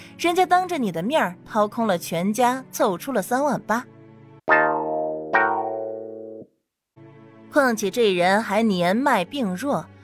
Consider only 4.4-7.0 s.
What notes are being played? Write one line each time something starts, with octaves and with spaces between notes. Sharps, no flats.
D#2 D#4 F4 A5
A2 F#4 A#4 G5 A#5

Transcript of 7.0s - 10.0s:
况且这人还年迈病弱，